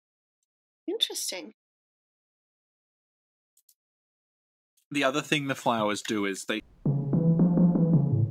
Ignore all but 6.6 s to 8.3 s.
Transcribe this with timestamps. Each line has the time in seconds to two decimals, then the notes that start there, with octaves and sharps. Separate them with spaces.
6.86 C#3
7.13 E3
7.39 F3
7.57 F3
7.75 E3
7.93 C#3
8.12 A2